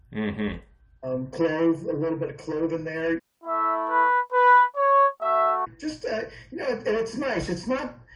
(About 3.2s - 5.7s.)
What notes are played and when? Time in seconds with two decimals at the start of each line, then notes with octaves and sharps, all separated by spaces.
3.43 A3 E4 E5
3.88 B4
4.33 B4
4.77 C#5
5.22 A3 F#4 E5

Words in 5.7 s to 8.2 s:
Just uh, you know, and it's nice. It's not